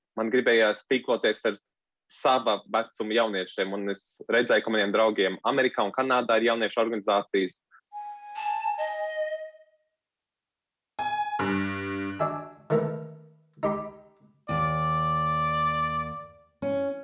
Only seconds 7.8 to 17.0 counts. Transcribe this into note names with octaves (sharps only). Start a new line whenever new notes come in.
G#5
A5
D#5
G#5
G2
D4 F#4 E5 G#5
D#3 A3 B3 E4 A#4
D#4 G4 B5
D#2 D5
C#4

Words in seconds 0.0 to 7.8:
man gribējās tīkloties ar sava vecuma jauniešiem, un es redzēju, ka maniem draugiem Amerikā un Kanādā ir jauniešu organizācijas,